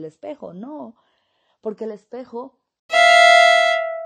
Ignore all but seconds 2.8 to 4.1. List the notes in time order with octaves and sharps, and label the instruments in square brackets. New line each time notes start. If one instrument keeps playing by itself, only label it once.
[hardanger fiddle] E5 F5